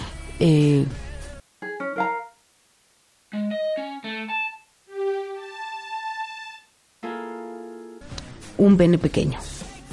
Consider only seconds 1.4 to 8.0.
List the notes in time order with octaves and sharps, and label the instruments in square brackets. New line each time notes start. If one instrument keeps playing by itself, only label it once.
[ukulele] G#4
C#4
A#4 F5 A#5
[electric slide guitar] G#3
D#5
C#4
A3
A5
[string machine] G4
A5
[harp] A#3 E4 F4 G#4 A4